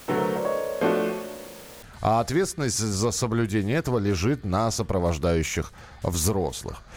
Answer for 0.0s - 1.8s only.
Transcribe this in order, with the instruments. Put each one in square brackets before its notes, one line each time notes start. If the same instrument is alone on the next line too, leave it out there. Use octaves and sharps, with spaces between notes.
[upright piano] D3 F#3 A3 [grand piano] A4 B4
[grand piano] A#4 C5
C5 D5
C#5 D#5
[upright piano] F3 A3 D4 F#4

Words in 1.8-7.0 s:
А ответственность за соблюдение этого лежит на сопровождающих взрослых.